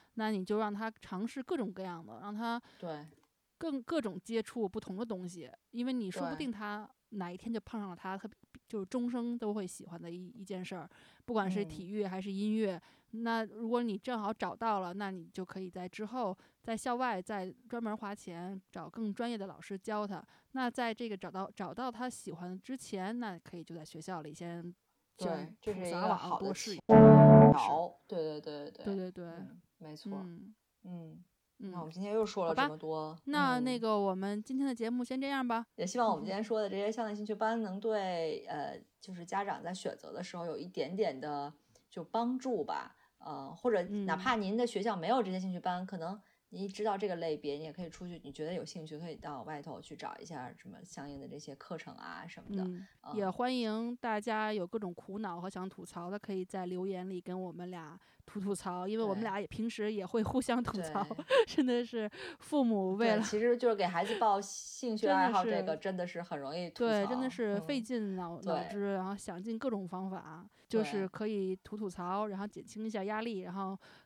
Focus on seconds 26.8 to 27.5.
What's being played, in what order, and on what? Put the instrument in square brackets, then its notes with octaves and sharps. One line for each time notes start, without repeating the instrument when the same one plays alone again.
[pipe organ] D3 F#3 B3 D4 [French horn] A3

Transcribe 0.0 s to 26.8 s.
那你就让他尝试各种各样的，让他对，更各种接触不同的东西，因为你说不定他哪一天就碰上了他特别就是终生都会喜欢的一一件事儿，不管是嗯体育还是音乐。那如果你正好找到了，那你就可以在之后在校外再专门花钱找更专业的老师教他。那在这个找到找到他喜欢之前，那可以就在学校里先对，这是一撒网个好的多试一试。